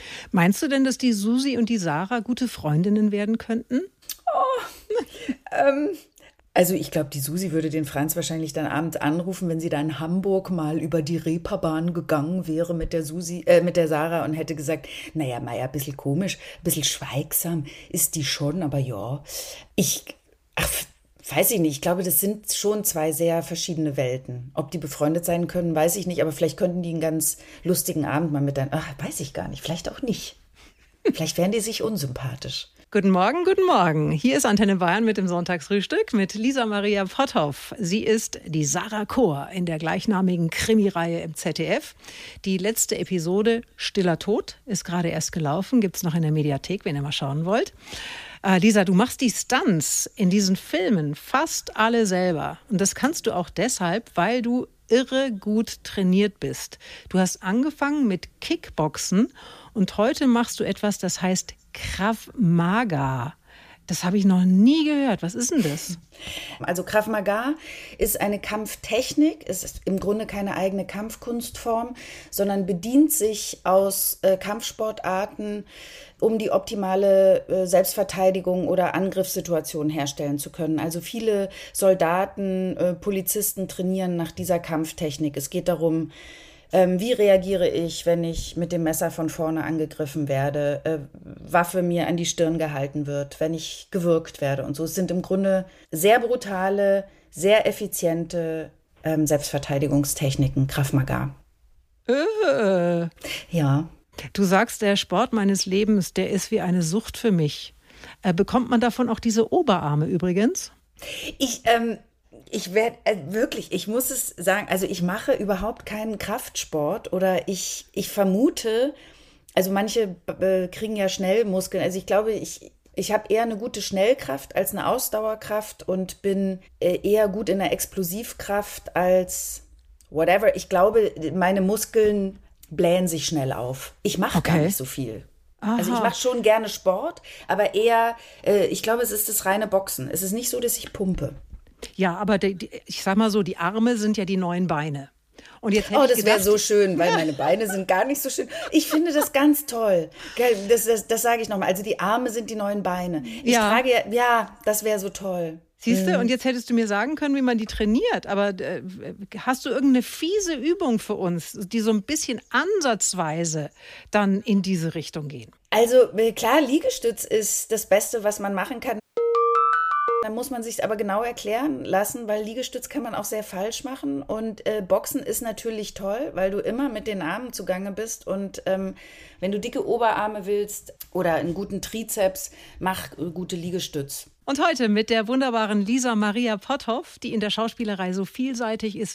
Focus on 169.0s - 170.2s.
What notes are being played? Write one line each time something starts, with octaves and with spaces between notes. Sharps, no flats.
A#4
D6
E6
F#6
D6
A#4